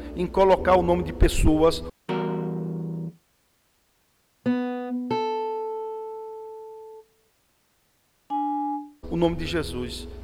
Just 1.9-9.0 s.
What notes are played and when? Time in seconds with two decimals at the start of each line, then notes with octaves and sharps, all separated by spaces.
2.09 E2 G3 F#4 A#4
4.46 B3
5.11 A4
8.30 D4 G#5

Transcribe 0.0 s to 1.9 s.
em colocar o nome de pessoas,